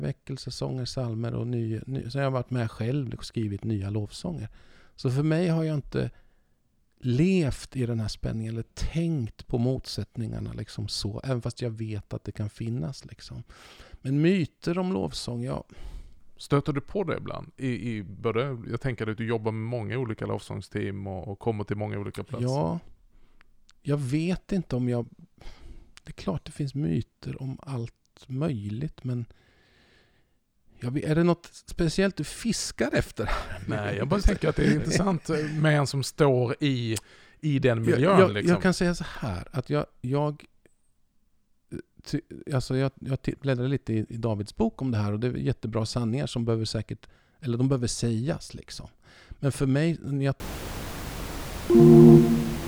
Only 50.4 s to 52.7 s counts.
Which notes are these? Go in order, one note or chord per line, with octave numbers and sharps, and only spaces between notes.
D#3 A#3 F4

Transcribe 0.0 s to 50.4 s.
väckelsesånger, psalmer och nya. Ny, så jag har varit med själv och skrivit nya lovsånger. Så för mig har jag inte levt i den här spänningen eller tänkt på motsättningarna liksom så. Även fast jag vet att det kan finnas. Liksom. Men myter om lovsång, ja. Stöter du på det ibland? I, i både, jag tänker att du jobbar med många olika lovsångsteam och, och kommer till många olika platser. Ja. Jag vet inte om jag... Det är klart det finns myter om allt möjligt men jag vet, är det något speciellt du fiskar efter? Nej, jag bara tänker att det är intressant med en som står i, i den miljön. Jag, jag, liksom. jag kan säga så här att jag, jag ty, alltså jag, jag bläddrade lite i, i, Davids bok om det här och det är jättebra sanningar som behöver säkert, eller de behöver sägas liksom. Men för mig, när jag